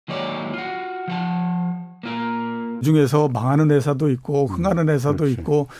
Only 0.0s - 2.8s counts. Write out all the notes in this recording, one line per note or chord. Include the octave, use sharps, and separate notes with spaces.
D#2 F#3 G#3 C#5 D5
F4 F#4
F3 F#5 A5
A#3 F4 A#4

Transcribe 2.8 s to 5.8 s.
중에서 망하는 회사도 있고 흥하는 음, 회사도 그 있고